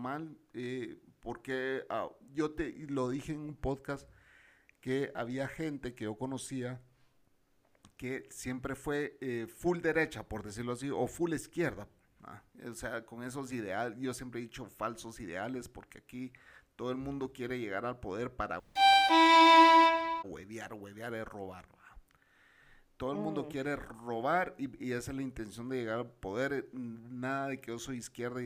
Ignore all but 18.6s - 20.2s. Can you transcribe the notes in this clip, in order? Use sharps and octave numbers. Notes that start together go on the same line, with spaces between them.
G5
E4